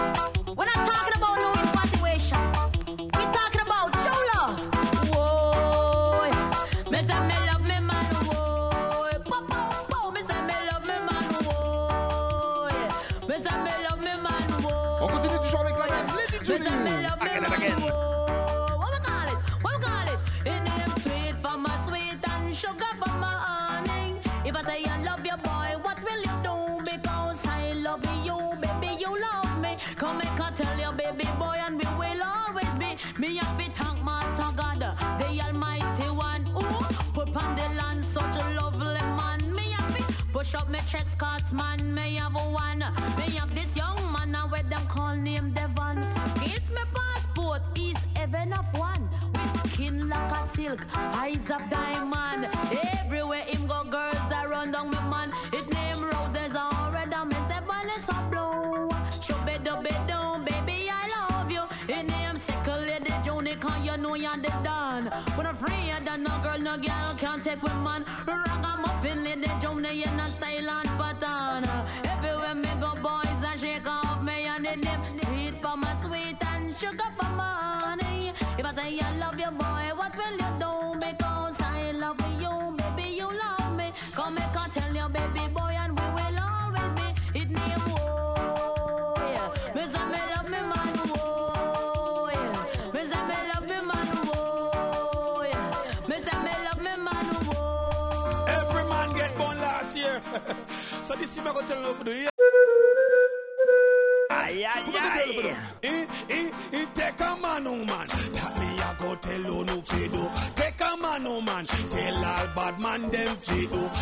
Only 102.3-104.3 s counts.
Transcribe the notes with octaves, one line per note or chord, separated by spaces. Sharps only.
B4
B4
A#4
B4
C5
B4
C5
B4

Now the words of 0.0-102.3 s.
We're not talking about my chest, cause man, me have one. Me have this young man, now where them call name Devon. It's my passport, is heaven of one. With skin like a silk, eyes of diamond. Everywhere him go, girls that run down me man. It name roses already, me step on it's a blue. Show bed do bed down, baby, I love you. It name second lady Joni, cause you know you're the done. When I'm free, that no girl, no girl can't take with man. Rock 'em up in lady Joni, in a style and pattern. Everywhere me go, boys, and shake off me and the name. Sweet for my sweet and sugar for my honey. If I say I love you, boy, what will you do? Because so this is me gonna tell you what to do, yeah?